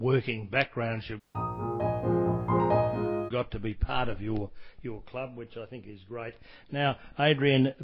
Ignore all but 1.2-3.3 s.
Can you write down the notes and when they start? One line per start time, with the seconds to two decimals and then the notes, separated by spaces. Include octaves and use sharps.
1.35 A#1 A#5 D#6
1.57 A#2 G#3
1.80 A#1 D#5 G#5
2.03 A#2 F3 G#3 C4
2.25 A#1
2.48 A#2 F3 G#3 C4 C6
2.60 A#5
2.70 A#1 D#5 G#5
2.93 G#2 G#3 F4